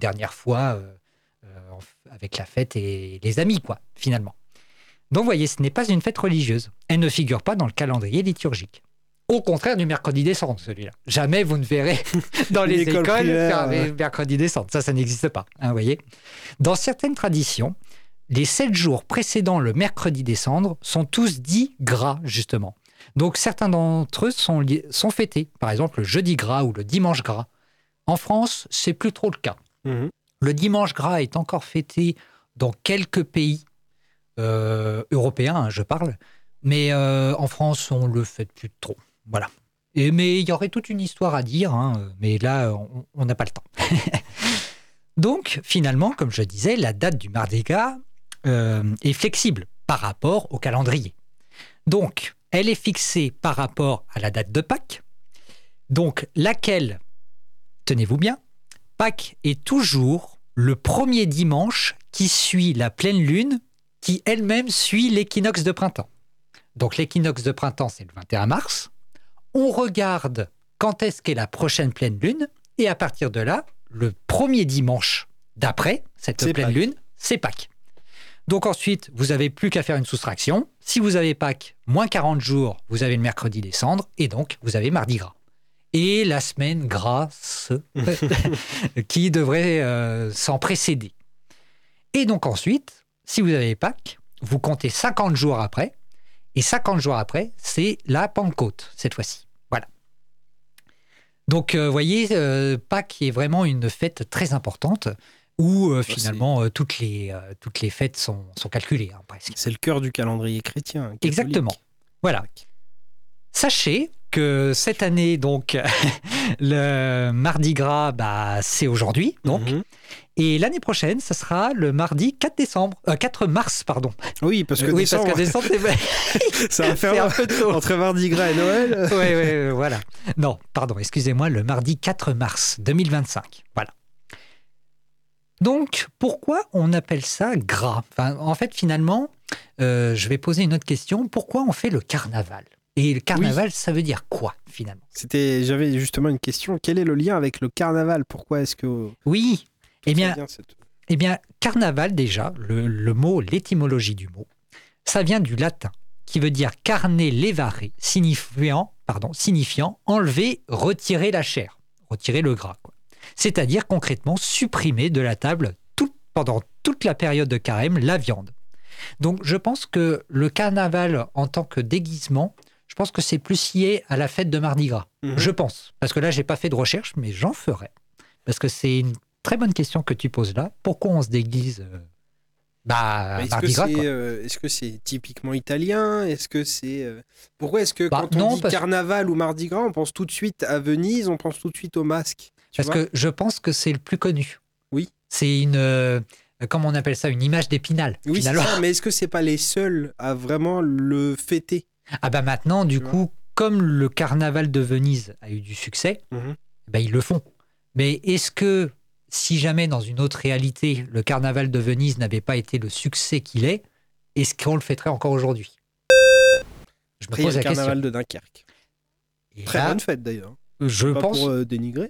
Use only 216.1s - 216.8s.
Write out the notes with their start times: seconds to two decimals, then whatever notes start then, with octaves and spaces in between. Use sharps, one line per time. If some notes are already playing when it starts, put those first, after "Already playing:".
Already playing: C5